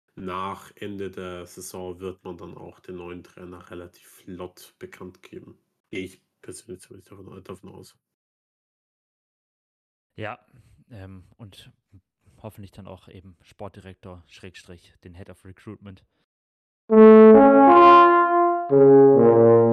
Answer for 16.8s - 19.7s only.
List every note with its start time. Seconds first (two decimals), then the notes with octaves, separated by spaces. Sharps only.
16.91 A3
17.34 C#4
17.68 F4
18.71 C#3
19.16 A#2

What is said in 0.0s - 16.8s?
nach Ende der Saison wird man dann auch den neuen Trainer relativ flott bekannt geben. Gehe ich persönlich zumindest davon, davon aus. Ja, ähm, und hoffentlich dann auch eben Sportdirektor, Schrägstrich, den Head of Recruitment.